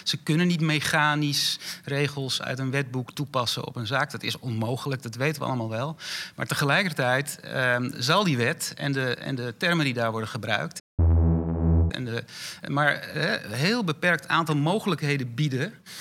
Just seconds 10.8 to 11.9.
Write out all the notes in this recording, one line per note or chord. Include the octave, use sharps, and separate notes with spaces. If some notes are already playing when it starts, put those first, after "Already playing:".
E2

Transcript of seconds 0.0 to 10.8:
Ze kunnen niet mechanisch regels uit een wetboek toepassen op een zaak. Dat is onmogelijk, dat weten we allemaal wel. Maar tegelijkertijd ehm, zal die wet en de, en de termen die daar worden gebruikt,